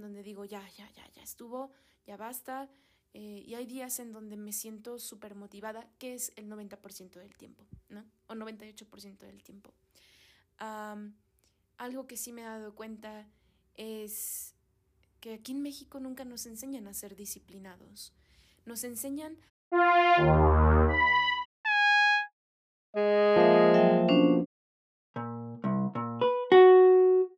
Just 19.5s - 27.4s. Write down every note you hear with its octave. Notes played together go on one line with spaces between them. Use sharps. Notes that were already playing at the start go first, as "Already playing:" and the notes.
F4
D#2
B5
G#5
G#3 D#5
F3 A#3 C5 E5
F#3 E5 G5
B2 C#4 D4 C5
A#2
C2
A#2
B4
F#4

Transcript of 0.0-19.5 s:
donde digo, ya, ya, ya, ya estuvo, ya basta. Eh, y hay días en donde me siento súper motivada, que es el 90% del tiempo, ¿no? O 98% del tiempo. algo que sí me he dado cuenta es que aquí en México nunca nos enseñan a ser disciplinados. Nos enseñan